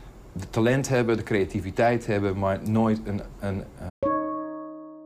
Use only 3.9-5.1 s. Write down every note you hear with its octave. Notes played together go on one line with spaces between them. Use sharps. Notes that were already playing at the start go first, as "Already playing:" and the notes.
D#4 C#5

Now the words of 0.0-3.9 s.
de talent hebben, de creativiteit hebben... maar nooit een, een, uh,